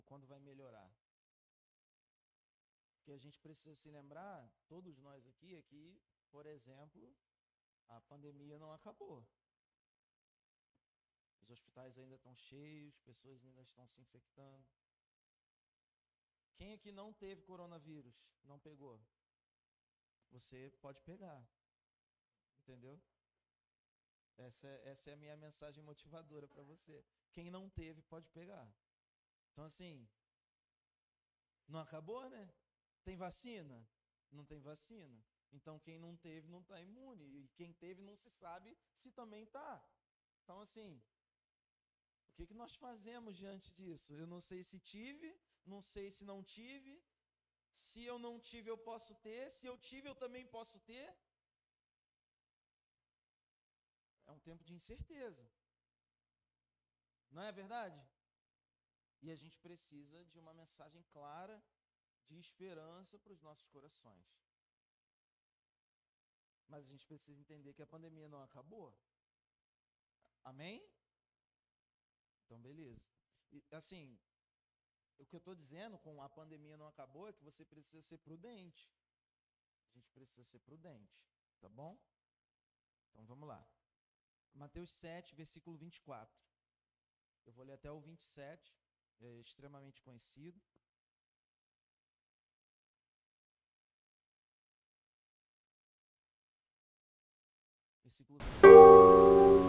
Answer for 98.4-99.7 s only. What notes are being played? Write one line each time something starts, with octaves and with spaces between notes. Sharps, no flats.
F#2 G4 C#6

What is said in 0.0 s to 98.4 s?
quando vai melhorar. O que a gente precisa se lembrar, todos nós aqui, é que, por exemplo, a pandemia não acabou. Os hospitais ainda estão cheios, pessoas ainda estão se infectando. Quem aqui não teve coronavírus, não pegou? Você pode pegar. Entendeu? Essa é, essa é a minha mensagem motivadora para você. Quem não teve, pode pegar. Então, assim, não acabou, né? Tem vacina? Não tem vacina. Então quem não teve não está imune. E quem teve não se sabe se também está. Então, assim, o que, que nós fazemos diante disso? Eu não sei se tive, não sei se não tive. Se eu não tive, eu posso ter. Se eu tive, eu também posso ter. É um tempo de incerteza. Não é verdade? E a gente precisa de uma mensagem clara de esperança para os nossos corações. Mas a gente precisa entender que a pandemia não acabou. Amém? Então, beleza. E, assim, o que eu estou dizendo com a pandemia não acabou é que você precisa ser prudente. A gente precisa ser prudente, tá bom? Então vamos lá. Mateus 7, versículo 24. Eu vou ler até o 27, é extremamente conhecido. versículo